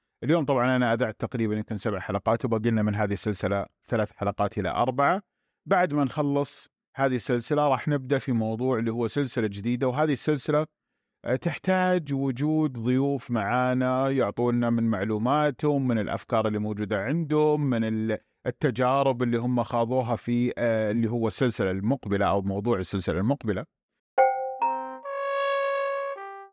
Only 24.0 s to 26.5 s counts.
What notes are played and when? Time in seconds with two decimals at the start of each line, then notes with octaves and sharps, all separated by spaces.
24.18 C5 F#5 G5
24.62 C4 A#5
25.05 C#5
26.16 G4